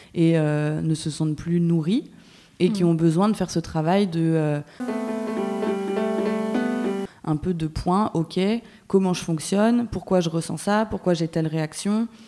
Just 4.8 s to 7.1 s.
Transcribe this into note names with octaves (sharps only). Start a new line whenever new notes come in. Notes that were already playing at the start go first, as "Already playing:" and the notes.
Already playing: B3 C4
A3
A3
A3
G3
A3
G3
G3
A3
G3
A3
B3
G3